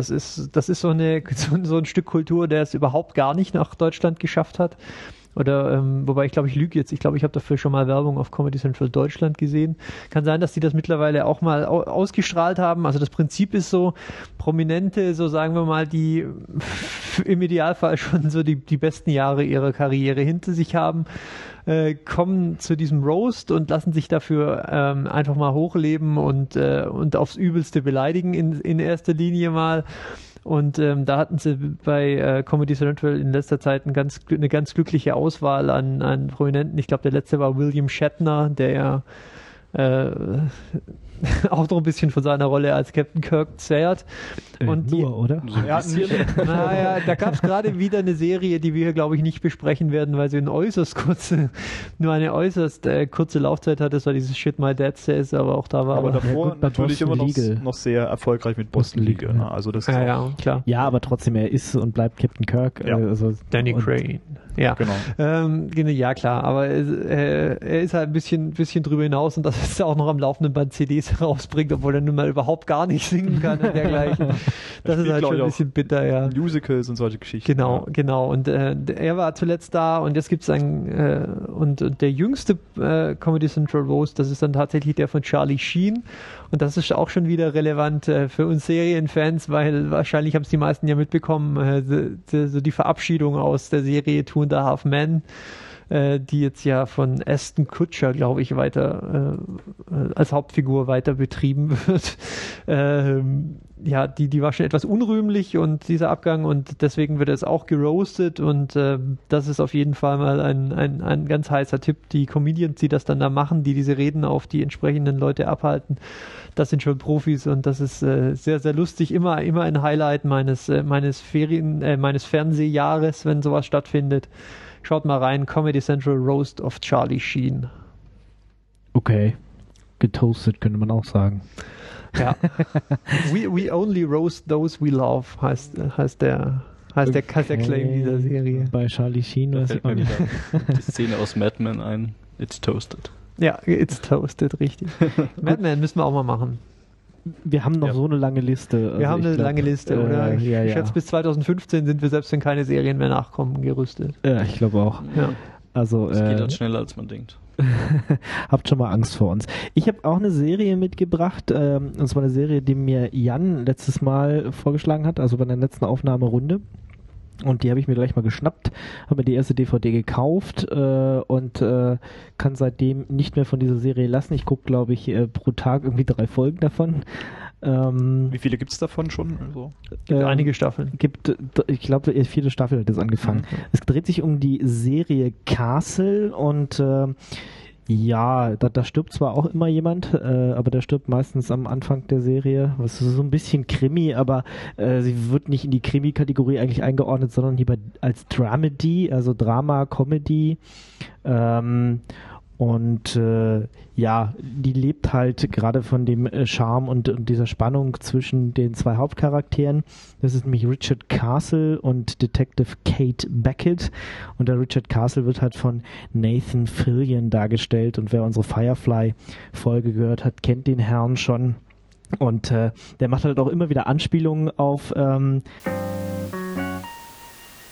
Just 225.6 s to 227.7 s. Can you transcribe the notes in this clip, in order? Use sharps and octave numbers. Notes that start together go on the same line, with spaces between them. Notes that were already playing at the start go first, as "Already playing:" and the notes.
G2 F3 C4
F#3
F#2 C#4 C#5 F#5
A#5